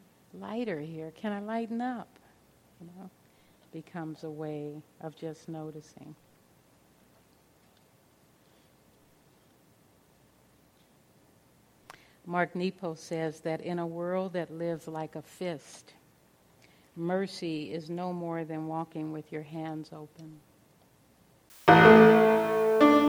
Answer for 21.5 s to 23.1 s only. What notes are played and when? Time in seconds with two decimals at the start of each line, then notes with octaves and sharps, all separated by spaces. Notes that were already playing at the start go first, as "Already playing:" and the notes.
21.68 A1
21.85 A3
22.81 D4